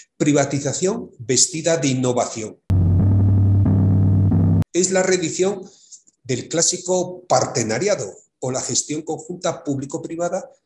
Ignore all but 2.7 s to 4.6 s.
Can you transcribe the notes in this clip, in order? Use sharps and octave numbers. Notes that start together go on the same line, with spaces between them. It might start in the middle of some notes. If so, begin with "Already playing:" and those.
Already playing: G1 F#2 E3
G2 F#3 A3 C4
G2 D#3 G3 C4
G2 E3 A3 C4